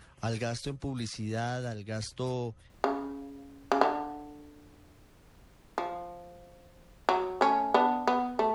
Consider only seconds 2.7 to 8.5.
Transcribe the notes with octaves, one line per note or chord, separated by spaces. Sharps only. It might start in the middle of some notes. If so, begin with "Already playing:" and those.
C#3
C#3
D3
F3
F#3
A3 C#4
B3 D4
B3
A3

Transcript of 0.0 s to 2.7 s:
al gasto en publicidad, al gasto